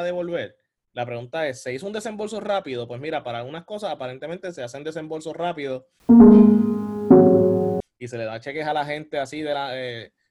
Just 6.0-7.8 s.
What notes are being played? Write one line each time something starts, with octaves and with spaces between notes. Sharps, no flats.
A#3
G#3
F#3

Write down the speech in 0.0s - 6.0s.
devolver. La pregunta es, ¿se hizo un desembolso rápido? Pues mira, para algunas cosas aparentemente se hacen desembolsos rápidos